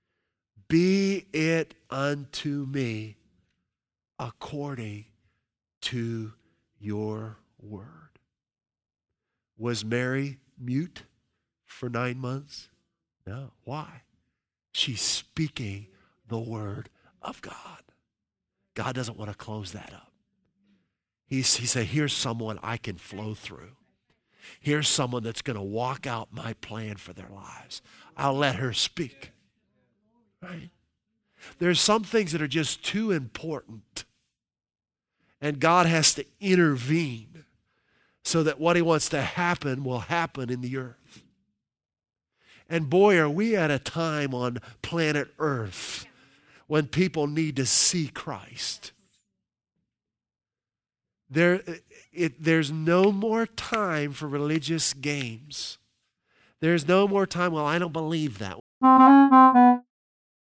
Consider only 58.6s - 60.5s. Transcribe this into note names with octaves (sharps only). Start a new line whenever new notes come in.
C4
C4
C#4
C4
B3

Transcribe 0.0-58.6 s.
be it unto me according to your word. Was Mary mute for nine months? No. Why? She's speaking the word of God. God doesn't want to close that up. He said, Here's someone I can flow through. Here's someone that's going to walk out my plan for their lives. I'll let her speak. Right? There's some things that are just too important. And God has to intervene so that what He wants to happen will happen in the earth. And boy, are we at a time on planet Earth when people need to see Christ. There, it, there's no more time for religious games. There's no more time, well, I don't believe that.